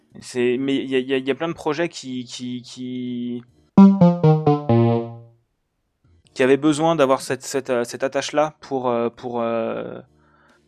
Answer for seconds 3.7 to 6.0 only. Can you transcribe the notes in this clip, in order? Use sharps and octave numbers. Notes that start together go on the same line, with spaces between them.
G3
F3
D#3
D3
A#2